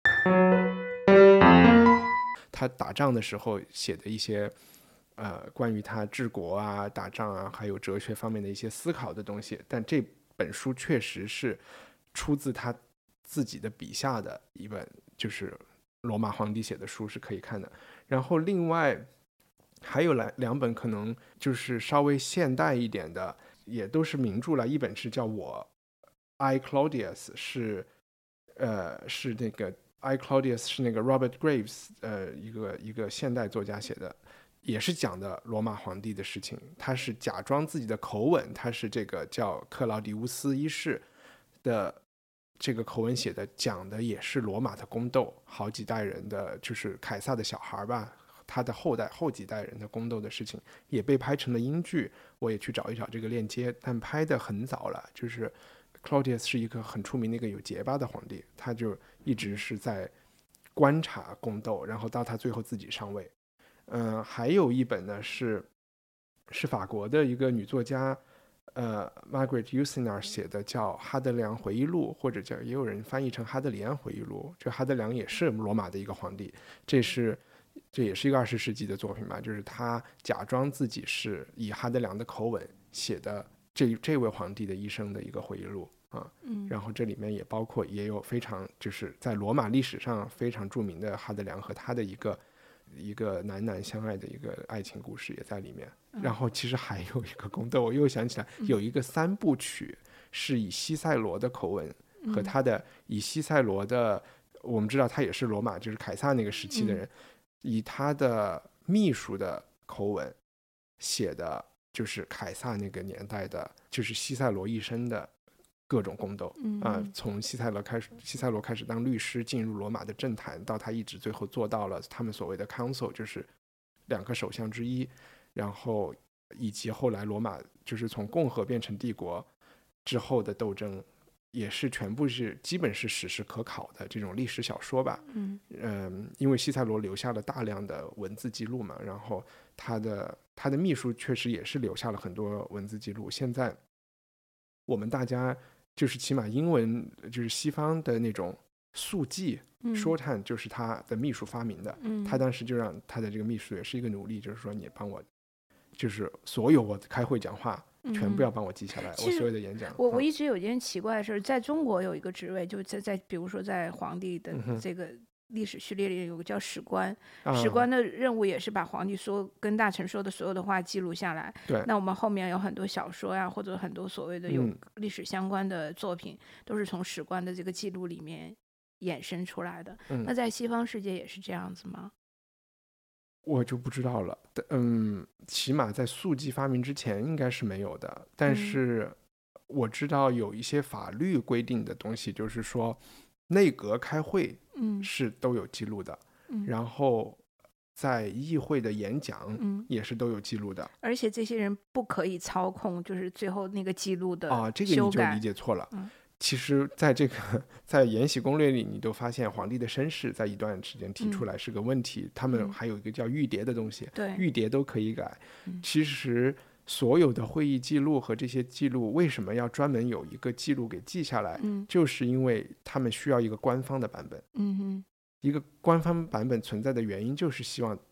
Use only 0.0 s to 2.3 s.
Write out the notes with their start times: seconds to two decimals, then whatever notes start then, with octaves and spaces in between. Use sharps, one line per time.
0.05 A6
0.26 F#3
0.52 B4
1.08 G3
1.41 F2
1.64 A#3
1.86 B5